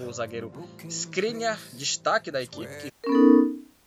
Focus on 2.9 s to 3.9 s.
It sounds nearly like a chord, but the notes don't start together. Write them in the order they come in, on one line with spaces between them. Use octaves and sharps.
A#4 C#4 B3 A4 D#4